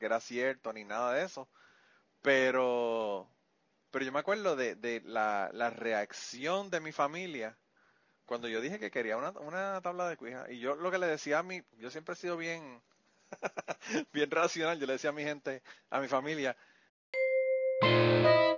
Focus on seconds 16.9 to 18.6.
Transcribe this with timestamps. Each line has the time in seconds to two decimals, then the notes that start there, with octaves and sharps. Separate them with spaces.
17.14 C5
17.83 A#2 A3 D#4 C6
18.25 E4 D#5